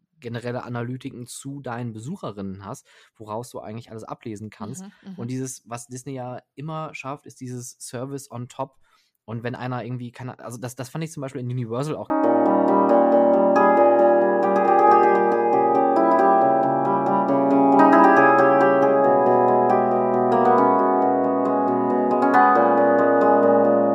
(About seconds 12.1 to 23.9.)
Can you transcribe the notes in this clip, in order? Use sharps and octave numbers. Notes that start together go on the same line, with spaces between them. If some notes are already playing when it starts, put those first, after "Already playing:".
Already playing: G3 C#4 D#4
A#2
G3
G3
A#2
A#2
G3
G3 G#4
A#2
A#2
G3
G3 G4
G#4
A#2 G4
G#4
A#2 G4
G#4
G3
G4
G3 G#4
C#3 G4
C#3 G4
G3 E4
E4
G3 G4
C#3
C#3
G3
G3
C#3
C#3
G3
D#4
G3 E4
G4
C#3 G#4
C#3 G4
G3 G4
G#3 G#4
B2
B2
G#3
G#3 G4
B2
B2
G#3 A#3
B3
G#3 C#4
B2
B2
G#3
G#3
B2
B2
G#3
C#4
G#3 B3
A#2
A#2
G#3
G#3
A#2
A#2